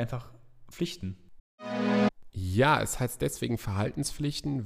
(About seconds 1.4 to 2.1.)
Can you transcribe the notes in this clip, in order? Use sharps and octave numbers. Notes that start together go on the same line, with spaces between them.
A#2 G#3 B3 D#5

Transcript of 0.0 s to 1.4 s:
einfach Pflichten?